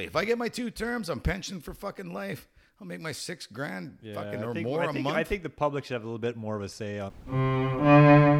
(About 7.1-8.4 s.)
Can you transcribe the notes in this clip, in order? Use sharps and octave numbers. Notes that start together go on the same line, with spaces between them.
C3
D3